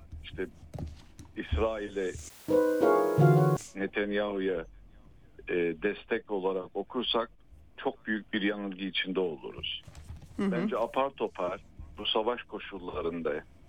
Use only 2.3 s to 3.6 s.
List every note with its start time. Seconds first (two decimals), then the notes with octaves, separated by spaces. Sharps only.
2.48 D#4 B4 C5
2.81 E4 F4 G#4 A#4 C#5 F5
3.18 D3 E3 F4 F#4 F5
3.36 C#5 F#5